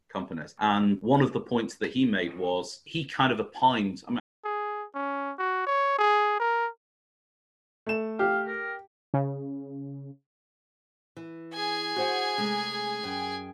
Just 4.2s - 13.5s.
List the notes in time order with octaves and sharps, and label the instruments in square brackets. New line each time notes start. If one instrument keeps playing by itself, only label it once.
[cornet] G#4
C#4
F#4
C#5
G#4
A#4
[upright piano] A3 E7
[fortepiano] G4 [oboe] F5
[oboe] A#4
[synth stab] C#3
[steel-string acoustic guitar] E3
[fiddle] G#4 G#5
[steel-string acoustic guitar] F#4 C5 F#5
C3 G#3 A3
F#2 G5